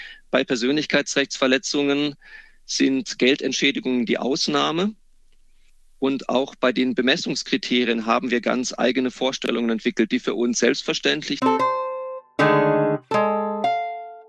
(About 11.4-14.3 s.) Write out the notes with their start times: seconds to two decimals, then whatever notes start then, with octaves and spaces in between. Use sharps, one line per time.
11.42 C4 A4
11.59 C5
12.39 D3 D#3 G#3 A3 G#4
13.11 G#3 A4
13.64 F5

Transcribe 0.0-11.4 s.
bei Persönlichkeitsrechtsverletzungen sind Geldentschädigungen die Ausnahme. Und auch bei den Bemessungskriterien haben wir ganz eigene Vorstellungen entwickelt, die für uns selbstverständlich